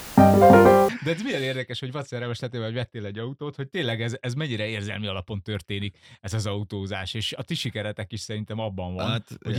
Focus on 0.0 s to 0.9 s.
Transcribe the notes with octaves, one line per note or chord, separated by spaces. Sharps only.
G2 D#5 G5
G3
C5 F5
G2 F4 A#4
G3 G4 C5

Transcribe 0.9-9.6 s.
De ez milyen érdekes, hogy Vaci szerelmes lettél, hogy vettél egy autót, hogy tényleg ez, ez mennyire érzelmi alapon történik, ez az autózás, és a ti sikeretek is szerintem abban van, Hát, hogy ja.